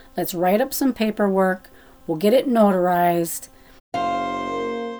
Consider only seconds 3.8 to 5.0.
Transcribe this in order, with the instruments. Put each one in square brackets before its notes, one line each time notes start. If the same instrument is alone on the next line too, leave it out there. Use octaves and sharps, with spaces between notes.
[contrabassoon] F#1 [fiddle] C5 [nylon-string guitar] F5
[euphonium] A#3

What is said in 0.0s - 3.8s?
Let's write up some paperwork. We'll get it notarized